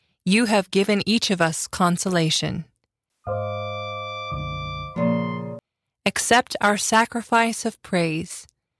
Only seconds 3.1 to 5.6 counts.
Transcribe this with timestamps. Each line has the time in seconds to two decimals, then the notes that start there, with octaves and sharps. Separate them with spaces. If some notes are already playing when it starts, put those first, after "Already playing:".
3.27 G#2 C5 D#5 F5 D6
4.32 B1 F#2 D3 D6
4.96 A#2 C#3 F3 C6